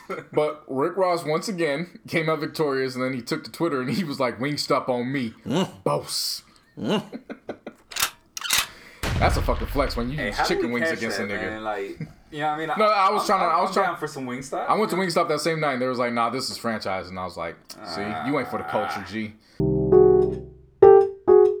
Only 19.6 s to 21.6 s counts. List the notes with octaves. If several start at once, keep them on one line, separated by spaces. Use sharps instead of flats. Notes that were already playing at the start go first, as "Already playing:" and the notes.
Already playing: C2 C3 D#3 G3
F#4 G#4
G4 A4
F#4 G#4